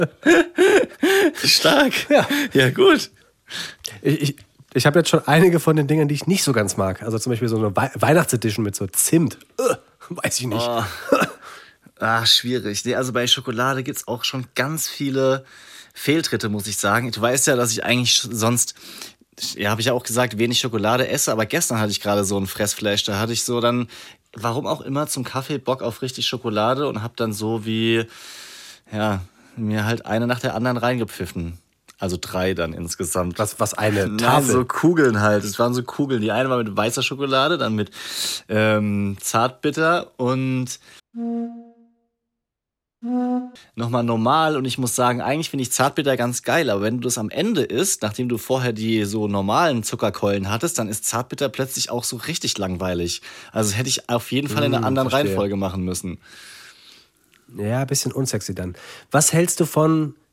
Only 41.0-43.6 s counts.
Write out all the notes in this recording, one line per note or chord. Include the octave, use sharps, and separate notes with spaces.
A#3
A#3
B3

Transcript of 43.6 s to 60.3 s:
nochmal normal. Und ich muss sagen, eigentlich finde ich Zartbitter ganz geil. Aber wenn du das am Ende isst, nachdem du vorher die so normalen Zuckerkeulen hattest, dann ist Zartbitter plötzlich auch so richtig langweilig. Also das hätte ich auf jeden Fall in einer anderen Mm, verstehe. Reihenfolge machen müssen. Ja, ein bisschen unsexy dann. Was hältst du von,